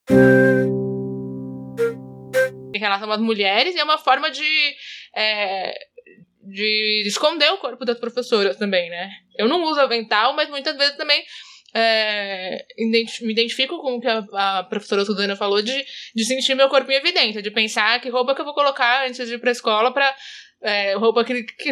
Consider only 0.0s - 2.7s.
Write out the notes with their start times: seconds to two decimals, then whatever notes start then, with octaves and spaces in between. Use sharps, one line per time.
0.09 C3 G3 C4 G4 C5
1.78 A#4
2.34 C5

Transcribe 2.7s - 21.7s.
em relação às mulheres, e é uma forma de, é, de esconder o corpo das professoras também, né? Eu não uso avental, mas muitas vezes também é, me identifico com o que a, a professora Suzana falou de, de sentir meu corpo em evidência, de pensar que roupa que eu vou colocar antes de ir pra escola pra. É, roupa que, que